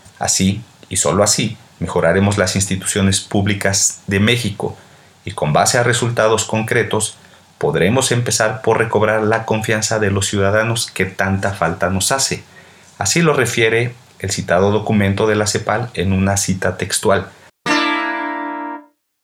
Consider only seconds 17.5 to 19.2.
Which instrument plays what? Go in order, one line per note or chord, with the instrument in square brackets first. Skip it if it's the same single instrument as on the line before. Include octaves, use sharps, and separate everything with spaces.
[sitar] A#3 D4 E4